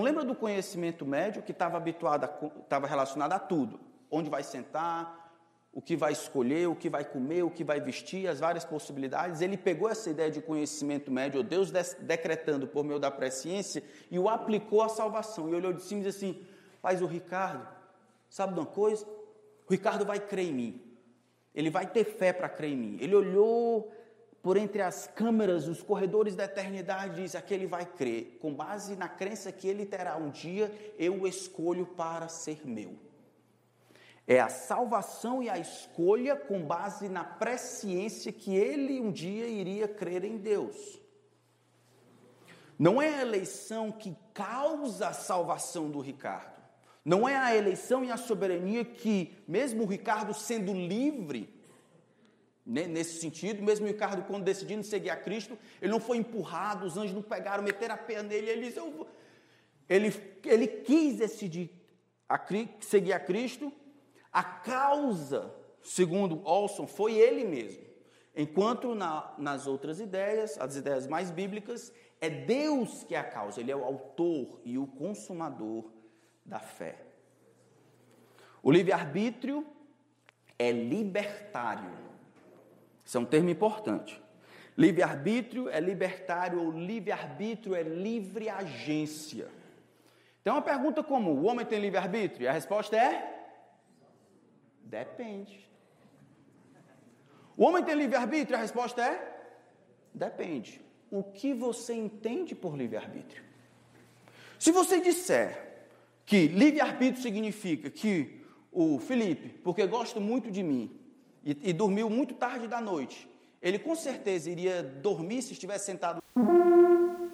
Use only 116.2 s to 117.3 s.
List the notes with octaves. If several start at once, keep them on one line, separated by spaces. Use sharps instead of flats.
B3
G#3
F4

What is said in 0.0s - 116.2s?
lembra do conhecimento médio que estava habituado, estava relacionado a tudo: onde vai sentar, o que vai escolher, o que vai comer, o que vai vestir, as várias possibilidades. Ele pegou essa ideia de conhecimento médio, Deus decretando por meio da presciência, e o aplicou à salvação. E olhou de cima e disse assim: Faz o Ricardo, sabe de uma coisa? O Ricardo vai crer em mim. Ele vai ter fé para crer em mim. Ele olhou por entre as câmeras, os corredores da eternidade, e disse: Aquele vai crer. Com base na crença que ele terá um dia, eu escolho para ser meu. É a salvação e a escolha com base na presciência que ele um dia iria crer em Deus. Não é a eleição que causa a salvação do Ricardo. Não é a eleição e a soberania que, mesmo o Ricardo sendo livre, né, nesse sentido, mesmo o Ricardo, quando decidindo seguir a Cristo, ele não foi empurrado, os anjos não pegaram, meteram a pena nele, ele, ele, ele quis decidir a, seguir a Cristo, a causa, segundo Olson, foi ele mesmo. Enquanto na, nas outras ideias, as ideias mais bíblicas, é Deus que é a causa, Ele é o autor e o consumador da fé. O livre-arbítrio é libertário. Isso é um termo importante. Livre-arbítrio é libertário ou livre-arbítrio é livre agência. Tem uma pergunta comum: o homem tem livre-arbítrio? A resposta é Depende. O homem tem livre-arbítrio? A resposta é: depende. O que você entende por livre-arbítrio? Se você disser que livre-arbítrio significa que o Felipe, porque gosta muito de mim e, e dormiu muito tarde da noite, ele com certeza iria dormir se estivesse sentado